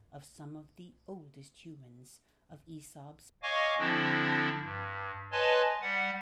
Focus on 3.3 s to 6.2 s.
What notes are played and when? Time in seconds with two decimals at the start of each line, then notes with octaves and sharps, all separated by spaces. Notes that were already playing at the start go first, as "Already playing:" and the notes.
3.43 C#5 D#5 F5 G#5 C#6 D6
3.79 D3 F3 C4 D4 E4
4.62 G2
5.32 B4 C#5 D#5 G#5 A5 C6
5.81 G3 F#5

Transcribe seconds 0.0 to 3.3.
of some of the oldest humans of Aesop's